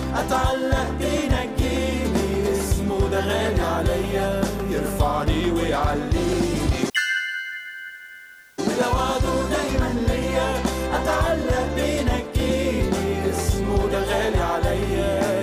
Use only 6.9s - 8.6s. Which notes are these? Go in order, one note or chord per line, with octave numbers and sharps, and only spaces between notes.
F#6 G6 A6 C7 F#7